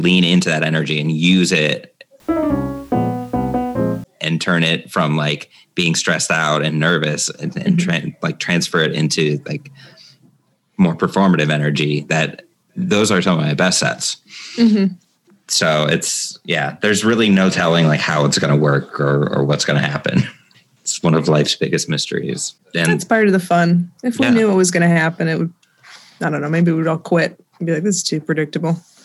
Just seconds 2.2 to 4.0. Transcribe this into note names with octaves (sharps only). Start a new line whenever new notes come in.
E4
D#4
D4
C2 C#4
A#2 F3 G#3 B3
C2 B3
B3
A#2 F3 G#3 C4